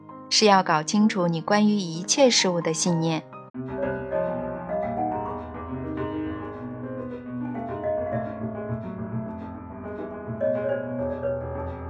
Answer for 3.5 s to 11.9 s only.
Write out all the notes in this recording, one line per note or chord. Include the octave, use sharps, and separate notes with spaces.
C3
C2
C#5
C2 C5 D5
C2
F3 C#5 D#5
B1
F3
F3
G3 D#5 F5
A#1 F5 G5
D#3 F#5 G#5
G#2 G#5 A#5
E2 B5 C#6
E2
E2
C3
D#3
G#2
D#3
G#1
G#3
B2
B2
C4
B3
B3
B2
D4 G#5
A3 F5 G5
G#2
G#2 D#5 F5
G#1
F5
A2 D5 E5
C#4
A2
G#3
A2
F#3
A1
A2
F2
F2
F2
G1
G#3
E3
G#3
A2
B2 C#5 D#5
G#3
C#5
G#3 C5 D5
B2
E1 C#5
E1 D5
E1 B4 C#5
E1
F2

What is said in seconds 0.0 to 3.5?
是要搞清楚你关于一切事物的信念。